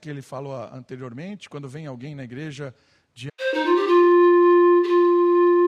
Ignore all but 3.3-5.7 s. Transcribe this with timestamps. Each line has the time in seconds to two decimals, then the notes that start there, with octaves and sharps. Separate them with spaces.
3.39 C5
3.54 D#4
3.65 F4
3.75 G4
3.88 F4
4.83 G4
4.87 F4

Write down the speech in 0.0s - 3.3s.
que ele falou anteriormente, quando vem alguém na igreja de